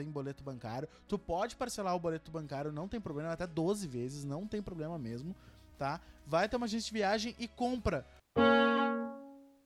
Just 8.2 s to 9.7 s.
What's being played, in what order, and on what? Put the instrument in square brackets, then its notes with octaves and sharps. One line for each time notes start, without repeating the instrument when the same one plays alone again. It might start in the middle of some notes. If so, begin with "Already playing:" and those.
[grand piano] A#3 [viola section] C#4